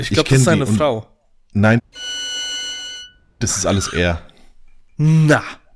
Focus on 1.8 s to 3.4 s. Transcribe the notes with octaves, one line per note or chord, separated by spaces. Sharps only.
F#6 C7